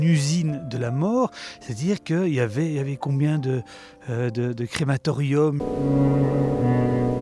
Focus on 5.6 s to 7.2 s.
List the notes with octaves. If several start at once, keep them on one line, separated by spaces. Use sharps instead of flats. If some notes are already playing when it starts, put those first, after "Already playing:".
Already playing: F#2 D3 G#3 B3
C#3
B2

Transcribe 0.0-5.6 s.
usine de la mort, c'est-à-dire qu'il y avait, il y avait combien de, euh, de, crématoriums,